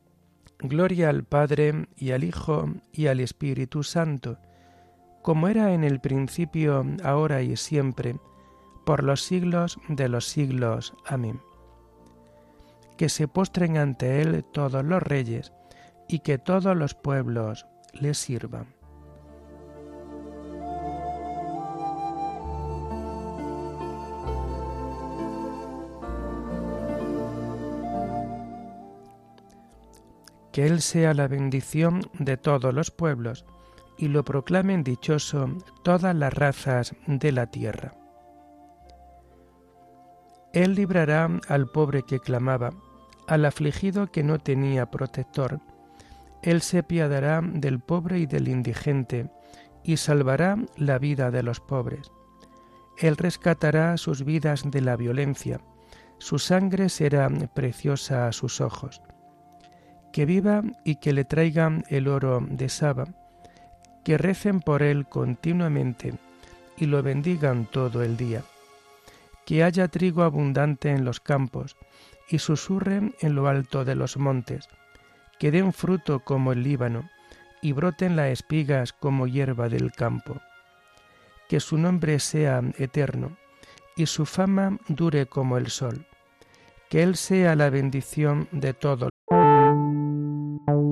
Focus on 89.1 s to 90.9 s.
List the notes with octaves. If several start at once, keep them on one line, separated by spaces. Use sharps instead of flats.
F3 A4
D3
C#3
D3
D3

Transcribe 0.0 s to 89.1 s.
Gloria al Padre y al Hijo y al Espíritu Santo, como era en el principio, ahora y siempre, por los siglos de los siglos. Amén que se postren ante él todos los reyes, y que todos los pueblos le sirvan. Que Él sea la bendición de todos los pueblos, y lo proclamen dichoso todas las razas de la tierra. Él librará al pobre que clamaba, al afligido que no tenía protector. Él se piadará del pobre y del indigente, y salvará la vida de los pobres. Él rescatará sus vidas de la violencia, su sangre será preciosa a sus ojos. Que viva y que le traigan el oro de Saba, que recen por él continuamente y lo bendigan todo el día. Que haya trigo abundante en los campos y susurren en lo alto de los montes, que den fruto como el Líbano y broten las espigas como hierba del campo. Que su nombre sea eterno y su fama dure como el sol. Que Él sea la bendición de todos